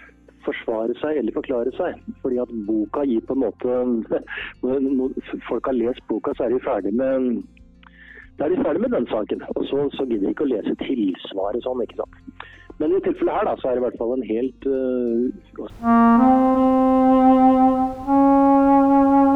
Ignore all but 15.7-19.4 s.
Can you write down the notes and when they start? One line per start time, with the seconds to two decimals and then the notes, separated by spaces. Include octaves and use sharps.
15.81 A#3
16.18 C4
16.56 C4
18.06 C#4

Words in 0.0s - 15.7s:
forsvare seg eller forklare seg. Fordi at boka gir på en måte Når folk har lest boka, så er de ferdig med da er de ferdig med den saken. Og så, så gidder de ikke å lese tilsvaret sånn, ikke sant. Men i tilfellet her da, så er det i hvert fall en helt uh, hva